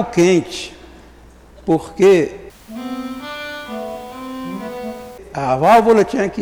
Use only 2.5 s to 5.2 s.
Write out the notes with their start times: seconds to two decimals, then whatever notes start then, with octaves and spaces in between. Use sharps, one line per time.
2.68 A3
2.75 B3 C4
3.22 D4
3.67 A3 B3
4.13 C4
4.43 F3
4.52 G3
4.58 A3 B3
4.82 A3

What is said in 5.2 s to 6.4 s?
a válvula tinha que